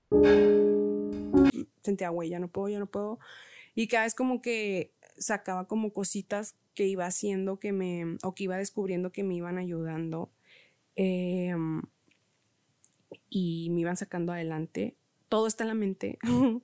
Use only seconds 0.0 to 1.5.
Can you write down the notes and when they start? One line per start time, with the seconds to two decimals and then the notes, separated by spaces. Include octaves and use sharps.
0.12 G#3 D4 G#4
1.33 C#4 F#4